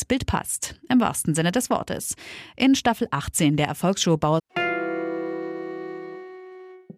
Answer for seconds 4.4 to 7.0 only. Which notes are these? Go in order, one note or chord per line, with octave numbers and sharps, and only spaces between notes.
E3 G3 F4 F#4 F5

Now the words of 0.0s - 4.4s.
Bild passt. Im wahrsten Sinne des Wortes. In Staffel 18 der Erfolgsshow Bauer